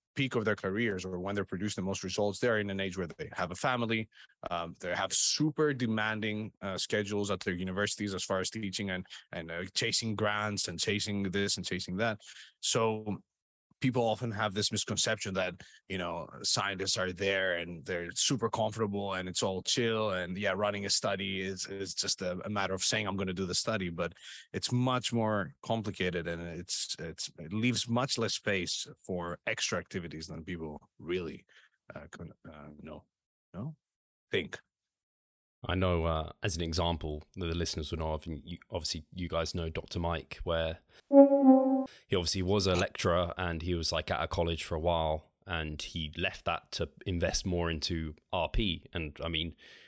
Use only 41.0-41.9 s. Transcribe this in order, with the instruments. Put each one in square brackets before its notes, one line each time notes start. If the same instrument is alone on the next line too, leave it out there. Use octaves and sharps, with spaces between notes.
[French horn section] C#4
C4